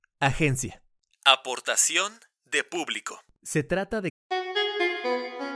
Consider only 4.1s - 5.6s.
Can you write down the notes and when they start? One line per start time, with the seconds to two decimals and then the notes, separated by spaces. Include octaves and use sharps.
4.31 F#4
4.55 G#4
4.79 F4
5.04 B3
5.40 C#4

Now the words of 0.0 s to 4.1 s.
Agencia. Aportación de público. Se trata de